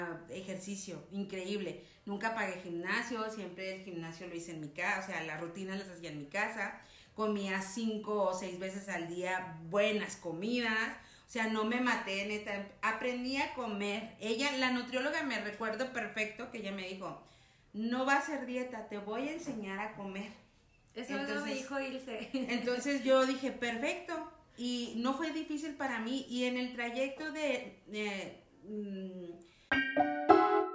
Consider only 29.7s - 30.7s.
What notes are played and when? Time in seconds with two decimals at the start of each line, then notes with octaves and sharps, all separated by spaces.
29.72 G6 A#6 C#7 D7 F7
29.97 D4 F#5
30.29 E4 F#4 G#4 F#5 C6 E6